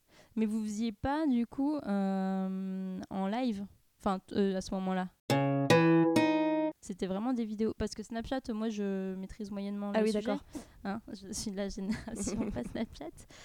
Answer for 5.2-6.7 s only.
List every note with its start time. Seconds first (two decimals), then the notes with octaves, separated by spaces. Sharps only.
5.30 C#3
5.70 E3
6.16 D#4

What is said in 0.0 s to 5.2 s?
Mais vous faisiez pas du coup en live? Enfin, à ce moment-là?